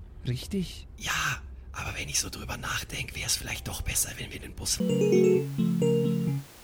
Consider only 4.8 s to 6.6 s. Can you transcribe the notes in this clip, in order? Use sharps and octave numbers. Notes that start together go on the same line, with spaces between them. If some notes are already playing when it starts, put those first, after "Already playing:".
Already playing: F#3 A3 B4
C#3 A#4
G#4
F#3 A3 F#4
A4
C#3
F3 A3
C#3 A#4
F3 A3
C#3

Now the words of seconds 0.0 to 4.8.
Richtig? Ja, aber wenn ich so drüber nachdenke, wäre es vielleicht doch besser, wenn wir den Bus